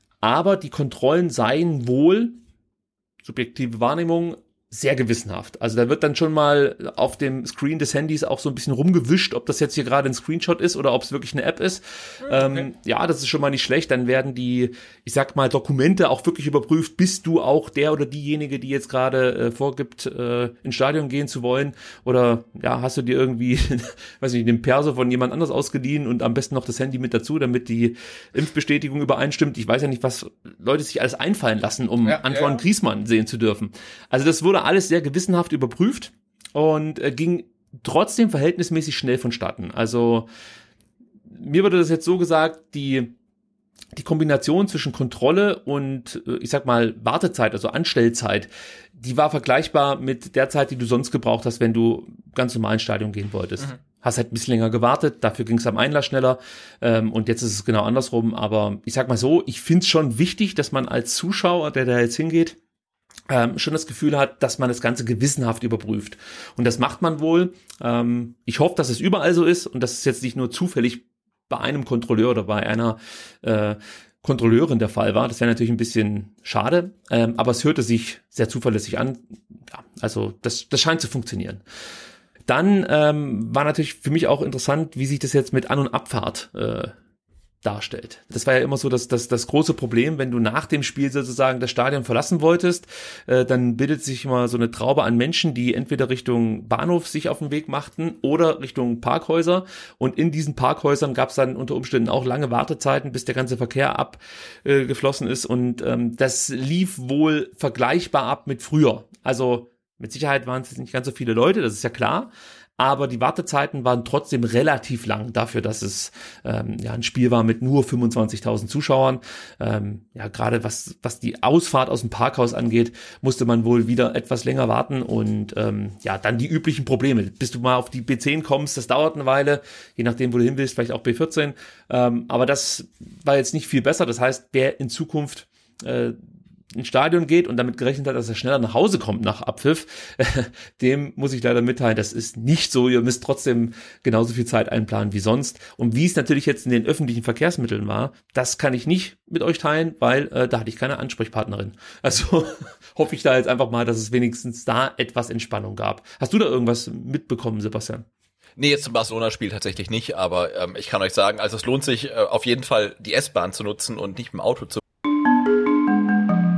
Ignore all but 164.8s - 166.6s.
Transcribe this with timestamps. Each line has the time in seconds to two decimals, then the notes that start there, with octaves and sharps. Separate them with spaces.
165.05 D4
165.25 B3
165.46 G#4
165.67 D4
165.87 G#3
166.09 G#3
166.29 F3